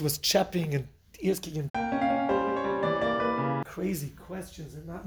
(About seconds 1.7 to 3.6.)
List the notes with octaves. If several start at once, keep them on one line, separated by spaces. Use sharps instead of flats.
A#3 G5
C#4
F5
C#4
G3 C5
G3
C#5
G3
E3 D5
A#3 D5
A#3 B4
C#3